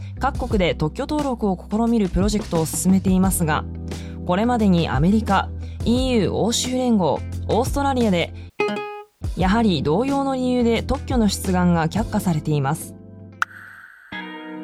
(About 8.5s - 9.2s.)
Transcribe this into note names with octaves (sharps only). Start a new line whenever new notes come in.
G#4
G#3
G#4